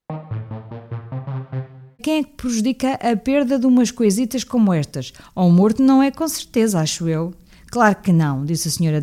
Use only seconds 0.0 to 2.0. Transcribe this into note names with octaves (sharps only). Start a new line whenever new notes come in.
D#3
A2
A2
A#2
A#2
C3
C#3
C3
C3